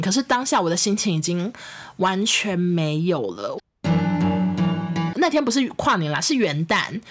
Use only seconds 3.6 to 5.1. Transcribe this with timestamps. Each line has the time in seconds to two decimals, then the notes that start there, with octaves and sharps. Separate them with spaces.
3.84 F#2 E3 D4
4.21 F#2 E3
4.57 F#2 E3
4.96 E3